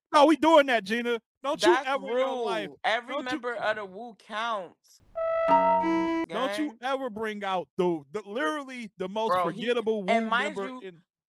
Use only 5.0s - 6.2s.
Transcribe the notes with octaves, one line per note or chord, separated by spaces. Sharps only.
E5
F#2 A#5
E4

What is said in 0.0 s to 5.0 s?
No, we doing that, Gina. Don't That's you ever life. Every don't you- member of the Wu counts.